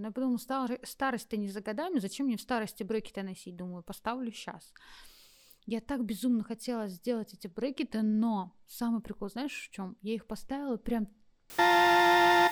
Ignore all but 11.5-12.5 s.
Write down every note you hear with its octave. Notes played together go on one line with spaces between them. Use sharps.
F4 A5 A#5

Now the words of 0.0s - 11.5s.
Но я подумала, стар- старость-то не за годами, зачем мне в старости брекеты носить? Думаю, поставлю сейчас. Я так безумно хотела сделать эти брекеты, но самый прикол, знаешь, в чем? Я их поставила прям